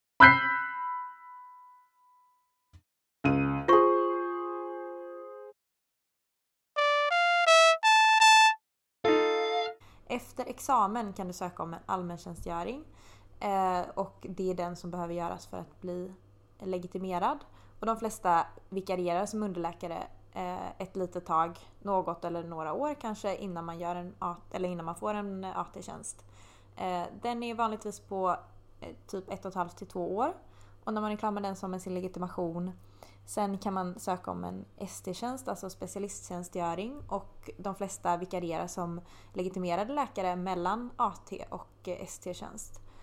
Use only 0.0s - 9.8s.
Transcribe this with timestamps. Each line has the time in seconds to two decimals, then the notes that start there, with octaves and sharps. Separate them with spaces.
0.20 B5 E6 F#6 G6 B6 C7
3.24 C#2 D#7
3.68 F4 G#4 C5 C#6
6.77 D5
7.10 F5
7.47 E5
7.84 A5
8.20 A5
9.05 D#4 F4 A4 F5